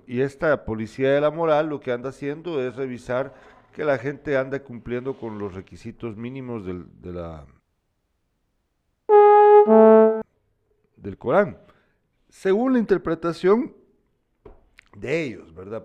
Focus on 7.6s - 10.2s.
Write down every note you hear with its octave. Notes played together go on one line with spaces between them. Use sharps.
G#4
A3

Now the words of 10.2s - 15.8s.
del Corán. Según la interpretación de ellos, ¿verdad?